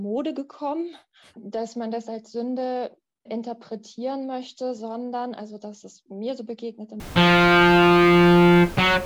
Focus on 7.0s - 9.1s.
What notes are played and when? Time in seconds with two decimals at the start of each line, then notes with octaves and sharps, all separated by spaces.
7.17 F3
8.78 F#3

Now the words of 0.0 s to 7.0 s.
Mode gekommen, dass man das als Sünde interpretieren möchte, sondern, also das ist mir so begegnet in